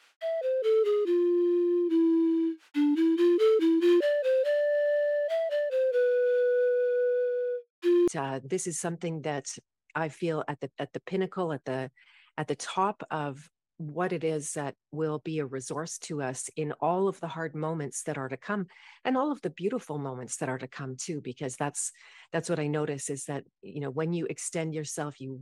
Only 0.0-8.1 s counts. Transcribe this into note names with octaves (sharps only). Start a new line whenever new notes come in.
E5
C5
A4
G#4
F4
E4
D4
E4
F4
A4
E4
F4
D5
C5
D5
E5
D5
C5
B4
F4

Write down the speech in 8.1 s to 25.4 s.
uh, this is something that i feel at the at the pinnacle at the at the top of what it is that will be a resource to us in all of the hard moments that are to come and all of the beautiful moments that are to come too because that's that's what i notice is that you know when you extend yourself you